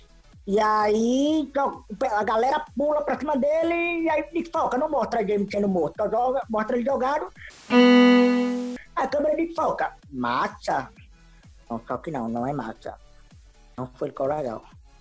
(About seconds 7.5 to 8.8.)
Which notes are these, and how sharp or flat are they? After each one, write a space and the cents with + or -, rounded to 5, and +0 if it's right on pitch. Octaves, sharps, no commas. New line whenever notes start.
G#3 -25 B3 +0